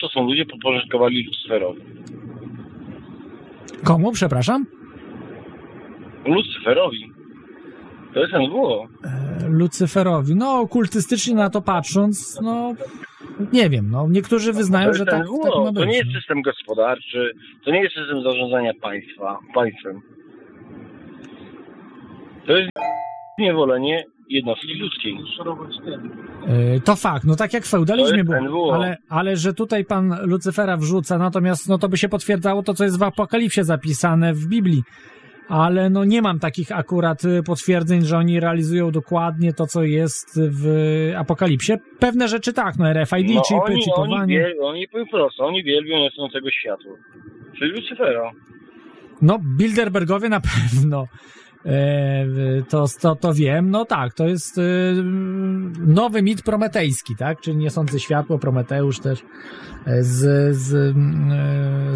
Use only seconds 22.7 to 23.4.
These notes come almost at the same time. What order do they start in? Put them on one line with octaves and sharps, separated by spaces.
D5 A5 F5 F#5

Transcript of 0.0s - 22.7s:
to są ludzie podporządkowani Lucyferowi. Komu, przepraszam? Lucyferowi. To jest NWO. E, Lucyferowi. No, kultystycznie na to patrząc, no, nie wiem, no, niektórzy wyznają, że tak, tak ma być. To nie jest no. system gospodarczy, to nie jest system zarządzania państwa, państwem. To jest